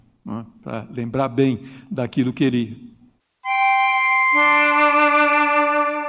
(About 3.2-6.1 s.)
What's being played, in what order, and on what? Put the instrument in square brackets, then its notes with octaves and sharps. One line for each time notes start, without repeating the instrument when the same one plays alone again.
[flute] G5 [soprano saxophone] C6
[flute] D4
[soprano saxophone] D5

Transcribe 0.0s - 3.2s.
né? para lembrar bem daquilo que ele